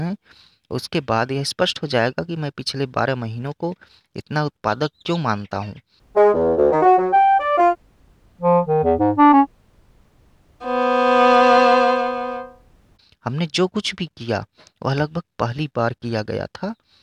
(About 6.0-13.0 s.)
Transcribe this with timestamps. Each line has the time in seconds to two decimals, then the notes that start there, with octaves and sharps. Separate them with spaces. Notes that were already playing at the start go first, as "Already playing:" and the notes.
6.16 G#3
6.34 E2
6.57 D2
6.71 D#3
6.82 F#4
6.98 F#3
7.13 G5
7.39 D5
7.58 F4
8.41 F3
8.67 D#3
8.84 E2
8.99 G#2
9.18 D4
9.33 C#4
10.65 B3 C5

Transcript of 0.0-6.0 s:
हैं। उसके बाद यह स्पष्ट हो जाएगा कि मैं पिछले बारह महीनों को इतना उत्पादक क्यों मानता हूँ।